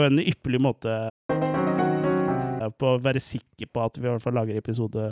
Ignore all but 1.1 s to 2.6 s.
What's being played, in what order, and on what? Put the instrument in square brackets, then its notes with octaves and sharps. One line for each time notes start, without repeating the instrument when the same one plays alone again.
[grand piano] D#3 [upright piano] C4 C5
[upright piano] C4 C5
[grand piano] F#3 C#4 [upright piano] C4 C5
[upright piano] D#4 D#5
[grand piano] D#3 [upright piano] F#4 F#5
[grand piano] F#3 C#4
C3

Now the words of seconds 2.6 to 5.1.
på å være sikker på at vi i hvert fall lager episode